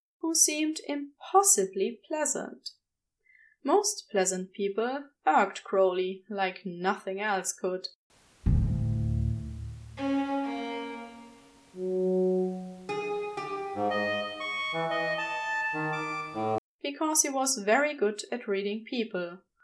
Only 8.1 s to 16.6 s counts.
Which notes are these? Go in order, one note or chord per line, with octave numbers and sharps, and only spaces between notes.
D2 A2
C#4
A#3
F#3
G#4
G4
G#2
D#5
C#6
E3
D#5
A5
D#3
D6
A2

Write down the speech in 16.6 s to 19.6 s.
because he was very good at reading people,